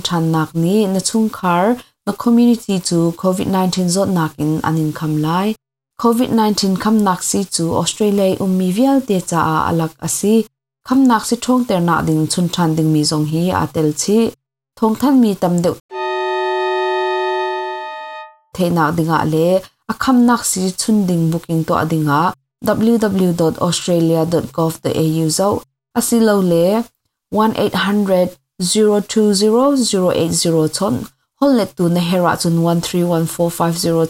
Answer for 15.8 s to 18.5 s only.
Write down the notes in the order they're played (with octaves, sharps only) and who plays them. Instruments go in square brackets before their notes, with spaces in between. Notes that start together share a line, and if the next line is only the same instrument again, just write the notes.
[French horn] F#4 [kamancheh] D#5 A5